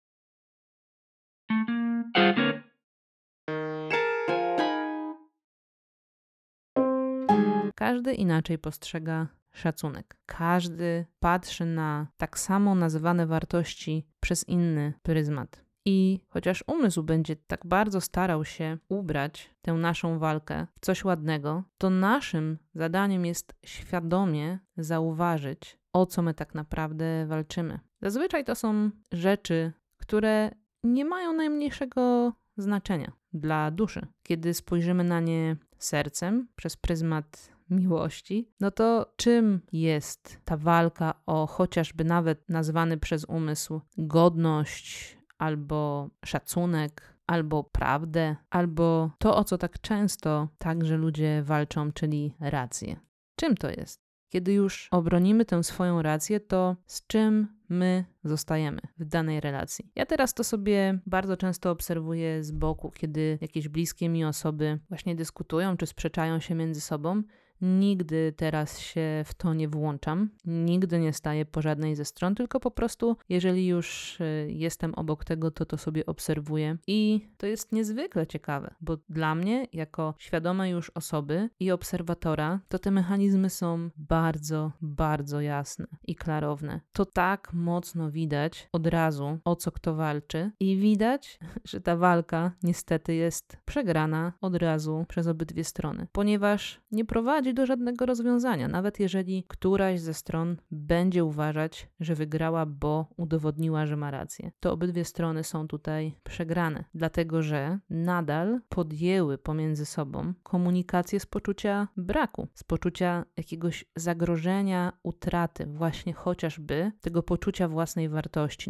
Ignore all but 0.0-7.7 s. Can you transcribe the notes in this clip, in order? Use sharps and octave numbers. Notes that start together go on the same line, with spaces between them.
A3
A#3
G3 F4 G#4 C5 F5 F#5
D3 A#3 C4 A#4 B4 C#5
D#3
G#4 A#4 A5 C#7 E7
F3 G#5
D#4 G#5 B5
C4
D#3 G3 G#3 G#5